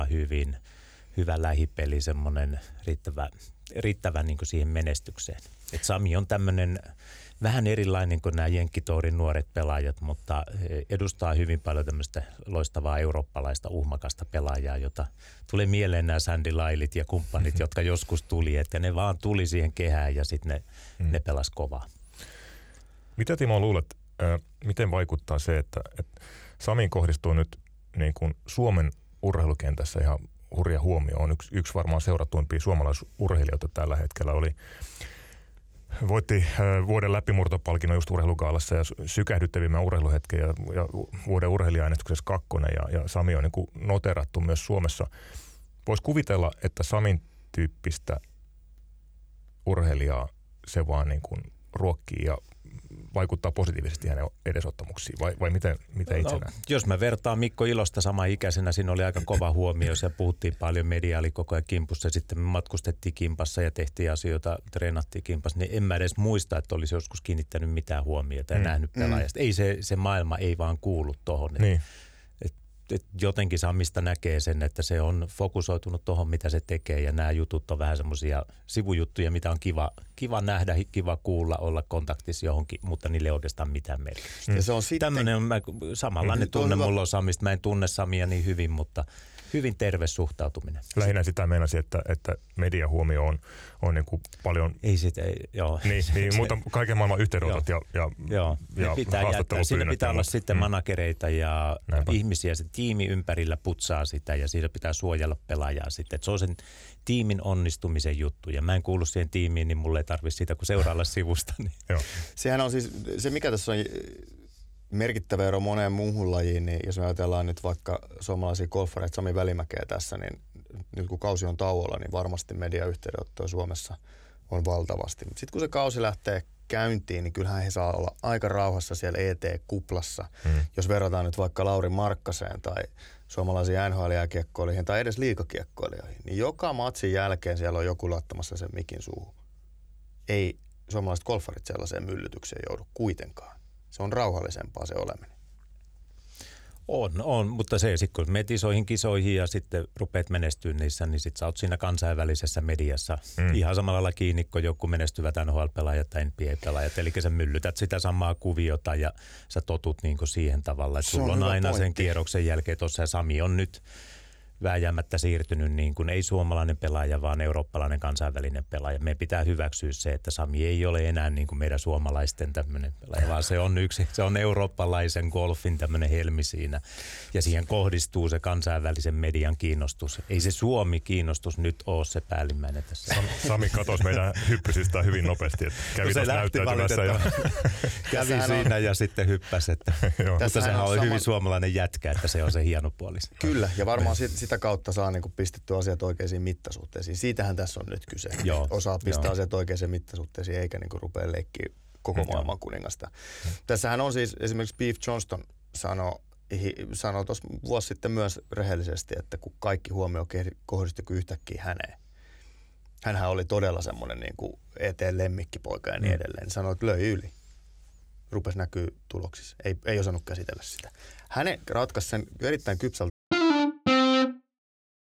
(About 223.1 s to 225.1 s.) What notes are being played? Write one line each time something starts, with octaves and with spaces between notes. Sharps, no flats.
F4
E4
D4
C4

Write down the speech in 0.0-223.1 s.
hyvin, hyvä lähipeli, semmoinen riittävä, riittävä niin siihen menestykseen. Et Sami on tämmöinen vähän erilainen kuin nämä Jenkkitourin nuoret pelaajat, mutta edustaa hyvin paljon tämmöistä loistavaa eurooppalaista uhmakasta pelaajaa, jota tulee mieleen nämä Sandy Lailit ja kumppanit, jotka joskus tuli, että ne vaan tuli siihen kehään ja sitten ne, mm. ne pelas kovaa. Mitä Timo luulet, miten vaikuttaa se, että, että Samiin kohdistuu nyt niin kuin Suomen urheilukentässä ihan hurja huomio. On yksi, yksi varmaan seuratuimpia suomalaisurheilijoita tällä hetkellä. Oli, voitti vuoden läpimurtopalkinnon just urheilukaalassa ja sykähdyttävimmän urheiluhetken ja, ja vuoden urheilijaäänestyksessä kakkonen ja, ja Sami on niin noterattu myös Suomessa. Voisi kuvitella, että Samin tyyppistä urheilijaa se vaan niin kuin ruokkii ja vaikuttaa positiivisesti hänen edesottamuksiin, vai, vai miten, miten itse no, Jos mä vertaan Mikko Ilosta sama ikäisenä, siinä oli aika kova huomio, ja puhuttiin paljon, media oli koko ajan kimpussa, sitten me matkustettiin kimpassa ja tehtiin asioita, treenattiin kimpassa, niin en mä edes muista, että olisi joskus kiinnittänyt mitään huomiota ja mm. nähnyt pelaajasta. Mm. Ei se, se maailma ei vaan kuulu tuohon. Niin et jotenkin Samista näkee sen, että se on fokusoitunut tuohon, mitä se tekee ja nämä jutut on vähän semmoisia sivujuttuja, mitä on kiva, kiva nähdä, kiva kuulla, olla kontaktissa johonkin, mutta niille ei oikeastaan mitään merkitystä. Ja se on sitten... Tämmöinen mä, samanlainen mm, tunne mulla on Samista. Mä en tunne Samia niin hyvin, mutta hyvin terve suhtautuminen. Lähinnä sitä meinasi, että, että median huomio on, on niin kuin paljon... Ei sitä, ei, joo. Niin, niin mutta kaiken maailman yhteydenotot ja, ja, joo. ja pitää jättää. Siinä pitää olla sitten mm. managereita ja Näinpä. ihmisiä, se tiimi ympärillä putsaa sitä ja siitä pitää suojella pelaajaa sitten. Että se on sen tiimin onnistumisen juttu ja mä en kuulu siihen tiimiin, niin mulle ei tarvitse sitä kuin seuraalla sivusta. Niin. Joo. Sehän on siis, se mikä tässä on merkittävä ero moneen muuhun lajiin, niin jos me ajatellaan nyt vaikka suomalaisia golfareita, Sami Välimäkeä tässä, niin nyt kun kausi on tauolla, niin varmasti mediayhteydenottoja Suomessa on valtavasti. Mutta sitten kun se kausi lähtee käyntiin, niin kyllähän he saa olla aika rauhassa siellä ET-kuplassa. Hmm. Jos verrataan nyt vaikka Lauri Markkaseen tai suomalaisiin nhl tai edes liikakiekkoilijoihin, niin joka matsin jälkeen siellä on joku lattamassa sen mikin suuhun. Ei suomalaiset golfarit sellaiseen myllytykseen joudu kuitenkaan se on rauhallisempaa se oleminen. On, on, mutta se sitten kun menet isoihin kisoihin ja sitten rupeat menestyä niissä, niin sitten sä oot siinä kansainvälisessä mediassa mm. ihan samalla lailla kiinni kuin joku menestyvät NHL-pelaajat tai NBA-pelaajat. Eli sä myllytät sitä samaa kuviota ja sä totut niin siihen tavalla, että sulla on, on aina pointti. sen kierroksen jälkeen tuossa ja Sami on nyt vääjäämättä siirtynyt niin kuin ei suomalainen pelaaja, vaan eurooppalainen kansainvälinen pelaaja. Meidän pitää hyväksyä se, että Sami ei ole enää niin kuin meidän suomalaisten tämmöinen pelaaja, vaan se on yksi, se on eurooppalaisen golfin tämmöinen helmi siinä. Ja siihen kohdistuu se kansainvälisen median kiinnostus. Ei se Suomi-kiinnostus nyt ole se päällimmäinen tässä. Sami katosi meidän hyppysistä hyvin nopeasti, että kävi no näyttäytymässä. Ja... kävi siinä on... ja sitten hyppäsi. Että... Mutta sehän oli sama... hyvin suomalainen jätkä, että se on se hieno puoli. Kyllä, ja varmaan sit, sitä kautta saa niin pistettyä asiat oikeisiin mittasuhteisiin. Siitähän tässä on nyt kyse. Joo, Osaa pistää joo. asiat oikeisiin mittasuhteisiin eikä niin kuin rupea leikkiä koko maailman kuningasta. Mm. Tässähän on siis esimerkiksi Beef Johnston sanoi sanoi tuossa vuosi sitten myös rehellisesti, että kun kaikki huomio kohdistui yhtäkkiä häneen. Hänhän oli todella semmoinen niin kuin eteen lemmikkipoika ja niin mm. edelleen. Niin sanoi, että löi yli rupesi näkyy tuloksissa. Ei, ei osannut käsitellä sitä. Hänen ratkaisi sen erittäin kypsällä